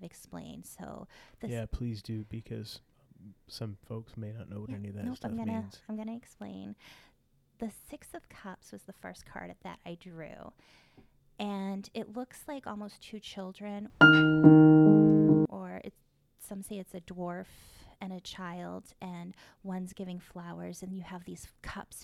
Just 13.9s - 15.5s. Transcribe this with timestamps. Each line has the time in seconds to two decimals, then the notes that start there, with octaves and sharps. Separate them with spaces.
14.01 D#3 F6
14.44 D#3
14.86 G#3
15.29 D#3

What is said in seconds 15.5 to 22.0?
or it's some say it's a dwarf and a child, and one's giving flowers, and you have these cups